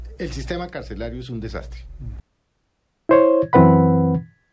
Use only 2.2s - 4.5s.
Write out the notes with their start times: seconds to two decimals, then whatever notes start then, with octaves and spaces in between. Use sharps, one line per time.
3.09 E4 C5 C#5
3.53 F#2 E3 C4 B4 F#5 B5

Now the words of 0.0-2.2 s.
el sistema carcelario es un desastre.